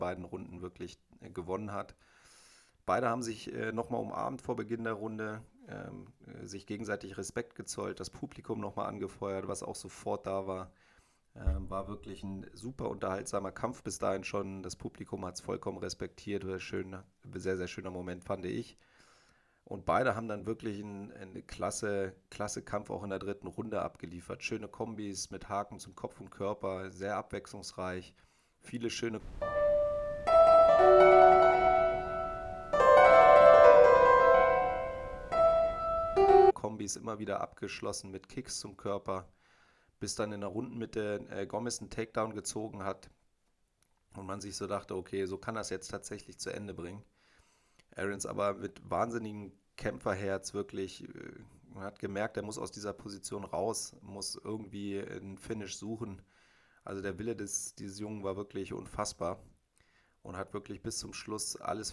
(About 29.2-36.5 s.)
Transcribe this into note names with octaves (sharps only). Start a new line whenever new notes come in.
D5
E5
E5
D5
F#4
F#5
E5
F#5
E5
F#5
E5
D5
C5
F#5
E5
D5
C5
E5
D5
C5
B4
B4
C5
B4
C5
E5
F#5
E5
G4
F#4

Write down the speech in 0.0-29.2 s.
beiden Runden wirklich gewonnen hat. Beide haben sich äh, nochmal umarmt vor Beginn der Runde, ähm, äh, sich gegenseitig Respekt gezollt, das Publikum nochmal angefeuert, was auch sofort da war. Ähm, war wirklich ein super unterhaltsamer Kampf bis dahin schon. Das Publikum hat es vollkommen respektiert. Schön, sehr, sehr schöner Moment, fand ich. Und beide haben dann wirklich einen, einen klasse, klasse Kampf auch in der dritten Runde abgeliefert. Schöne Kombis mit Haken zum Kopf und Körper, sehr abwechslungsreich. Viele schöne